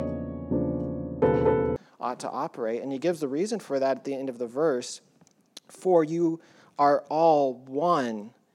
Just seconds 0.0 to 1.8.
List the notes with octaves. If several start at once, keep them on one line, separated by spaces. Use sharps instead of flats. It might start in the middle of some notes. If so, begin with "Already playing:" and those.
Already playing: E2 C#3 F3 A#3 D4 C#5 D#5
E2 C#3 F3 A#3 D4
E1 D#2 C#3 F3 A4 B4
A4 B4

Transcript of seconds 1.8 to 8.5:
ought to operate. And he gives the reason for that at the end of the verse For you are all one